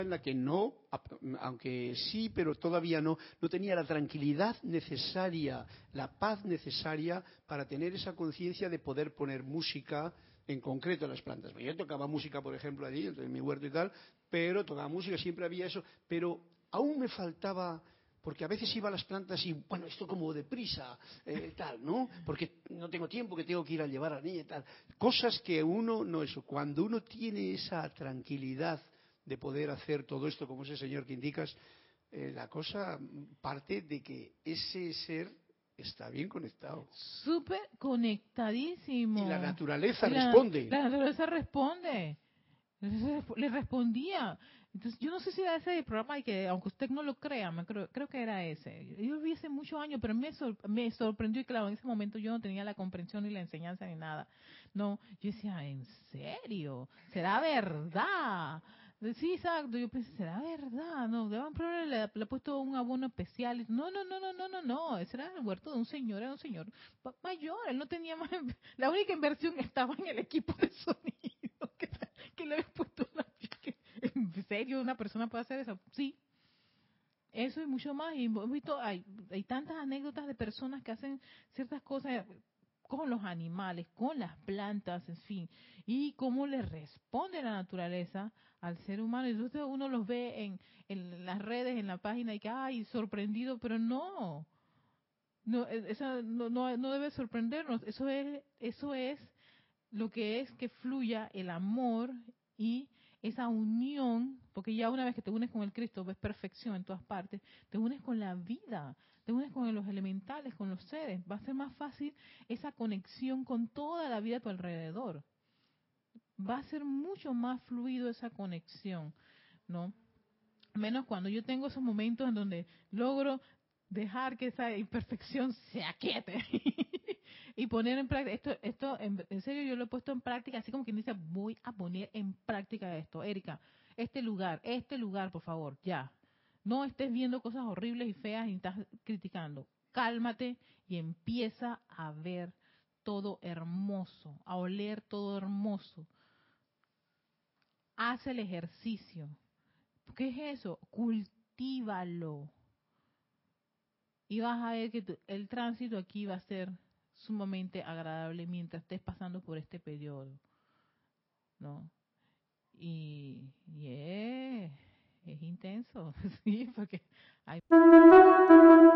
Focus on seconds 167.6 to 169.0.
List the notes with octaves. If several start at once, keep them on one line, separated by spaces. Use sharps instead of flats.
E4
E4
F#4
E4
E4